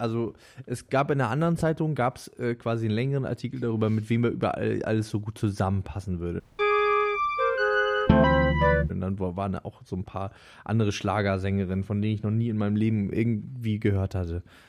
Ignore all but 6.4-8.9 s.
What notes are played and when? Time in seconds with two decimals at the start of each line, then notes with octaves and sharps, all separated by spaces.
6.59 G#4 D6
7.38 A#4 C5
7.58 G#4 F#6
8.09 D2 E3 F3 A3 C4
8.24 B5
8.61 B4 D5